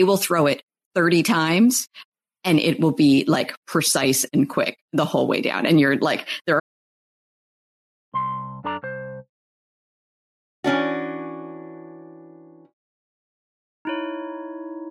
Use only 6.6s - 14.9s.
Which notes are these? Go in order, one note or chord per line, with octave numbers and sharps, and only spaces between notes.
C2 C6
F#2 D4 A4 D5 A#5
C2 C5
E3 C#4 D4 F#4
D#4 E4 C#5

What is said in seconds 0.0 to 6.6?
will throw it 30 times and it will be like precise and quick the whole way down. And you're like, their